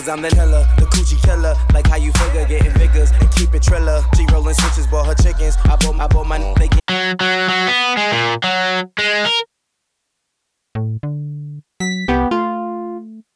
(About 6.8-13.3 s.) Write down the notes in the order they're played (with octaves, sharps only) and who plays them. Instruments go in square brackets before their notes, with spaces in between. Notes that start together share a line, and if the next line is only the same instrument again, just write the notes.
[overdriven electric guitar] F#3
F#3
F#3
B3
G#3
A#2
F#3
G#3
A#4
[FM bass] A2
D3
[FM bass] F#3 [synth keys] B6
[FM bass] C2 [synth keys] B3 G4
[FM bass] A3 [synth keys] F4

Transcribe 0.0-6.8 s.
Cause I'm the killer, the coochie killer. Like how you figure, getting figures